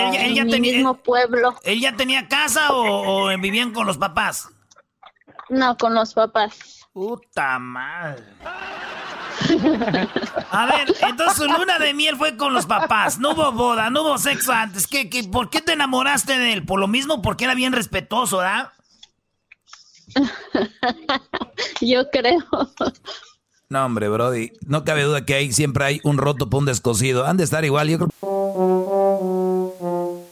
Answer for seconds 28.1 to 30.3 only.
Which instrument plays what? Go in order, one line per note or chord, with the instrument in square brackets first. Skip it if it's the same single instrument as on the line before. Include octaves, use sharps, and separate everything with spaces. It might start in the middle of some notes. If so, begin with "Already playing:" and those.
[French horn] G3
F#3
G3
F#3
F3